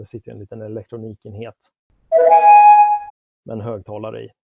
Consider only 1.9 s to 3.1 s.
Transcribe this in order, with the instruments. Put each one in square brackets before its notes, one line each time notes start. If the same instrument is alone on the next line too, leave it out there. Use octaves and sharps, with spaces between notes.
[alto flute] E5
B4
E5
G#5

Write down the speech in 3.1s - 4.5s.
med en högtalare i.